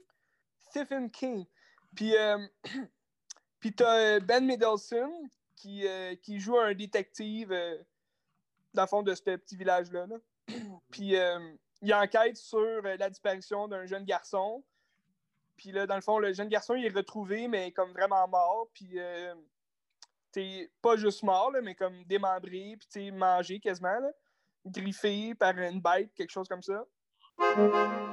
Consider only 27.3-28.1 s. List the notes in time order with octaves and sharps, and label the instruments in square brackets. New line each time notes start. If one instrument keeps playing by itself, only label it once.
[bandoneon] F4 G#4 C5
[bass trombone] G#3 [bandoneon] A#3
[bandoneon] F4 G#4 C5
A#3